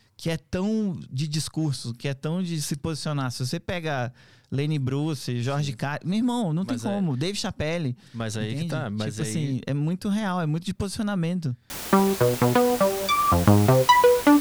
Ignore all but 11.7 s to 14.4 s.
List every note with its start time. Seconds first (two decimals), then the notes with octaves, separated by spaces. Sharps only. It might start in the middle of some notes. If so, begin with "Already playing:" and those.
11.93 G3
12.21 B2
12.42 B2
12.55 B3
12.81 G3
13.09 D6
13.32 F2
13.47 G#2
13.68 C3
13.89 B5
14.04 B4
14.27 D4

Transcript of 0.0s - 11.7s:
que é tão de discurso, que é tão de se posicionar. Se você pega Lenny Bruce, Jorge Car... Meu irmão, não Mas tem é- como. Dave Chappelle. Mas aí entende? que tá. Mas tipo aí, assim, é muito real, é muito de posicionamento.